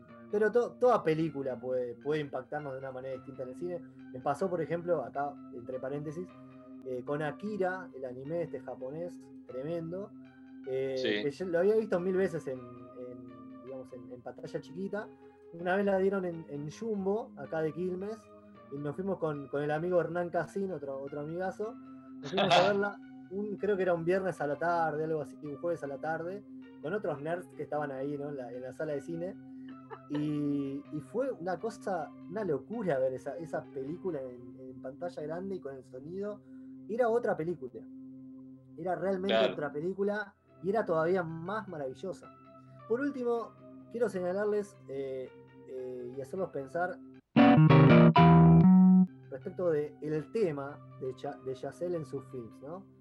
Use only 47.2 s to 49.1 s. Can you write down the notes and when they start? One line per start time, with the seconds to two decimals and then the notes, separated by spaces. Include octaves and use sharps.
47.36 A#3 B3 C#4 D5 F#5
47.57 D#3
47.70 C3 D#3 C4 G4 A#4 C#5
47.90 E3 A#3 F4 A#4 D5 D#5
48.16 E2 E3 G4 F5 B5
48.64 F#3